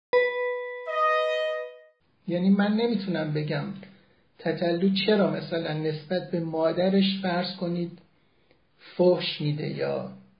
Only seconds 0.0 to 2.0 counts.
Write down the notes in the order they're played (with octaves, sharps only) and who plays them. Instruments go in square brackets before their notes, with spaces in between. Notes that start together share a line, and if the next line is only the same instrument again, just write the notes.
[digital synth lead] B4
[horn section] D#5